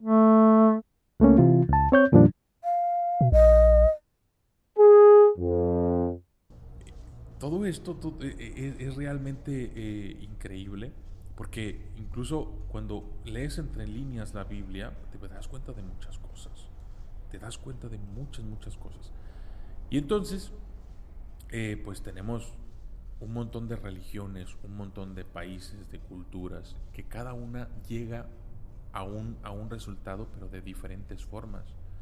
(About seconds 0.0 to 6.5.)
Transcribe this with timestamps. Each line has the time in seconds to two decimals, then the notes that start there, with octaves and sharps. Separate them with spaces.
0.01 A3
1.20 C#2 A3 A#3 C#4
1.38 C3 E3 F4
1.69 C#2 A5
1.92 C4 C#5 G6
2.12 F2 A#2 D#3 F3 G3 D4
2.64 F5
3.21 B2
3.32 A#1 D#5
4.78 G#4
5.38 F2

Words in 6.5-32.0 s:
todo esto to- eh, eh, es, realmente eh, increíble porque incluso cuando lees entre líneas la Biblia te das cuenta de muchas cosas. Te das cuenta de muchas, muchas cosas. Y entonces, eh, pues tenemos un montón de religiones, un montón de países, de culturas, que cada una llega a un, a un resultado, pero de diferentes formas.